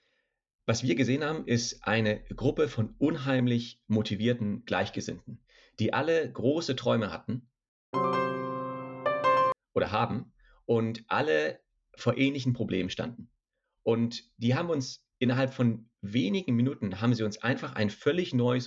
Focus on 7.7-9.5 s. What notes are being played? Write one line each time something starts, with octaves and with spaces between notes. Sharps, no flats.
C3 F#3 C4 C6
D6
C5 C6
D5 D6
C5 C6
C6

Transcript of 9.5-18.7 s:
oder haben und alle vor ähnlichen Problemen standen. Und die haben uns innerhalb von wenigen Minuten haben sie uns einfach ein völlig neues